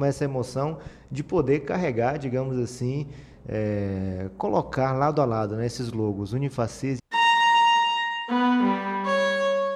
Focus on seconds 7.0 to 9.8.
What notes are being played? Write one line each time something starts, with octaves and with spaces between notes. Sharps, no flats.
A#5
B3
G3
C#5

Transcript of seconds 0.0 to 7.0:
é essa emoção de poder carregar, digamos assim, é, colocar lado a lado né, esses logos, Unifacis